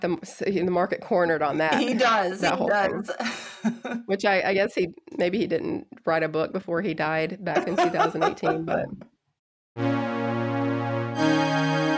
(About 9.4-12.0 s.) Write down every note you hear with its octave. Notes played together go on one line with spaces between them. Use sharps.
A#2 C#4
D#3 C#4 D#4 G#5 G6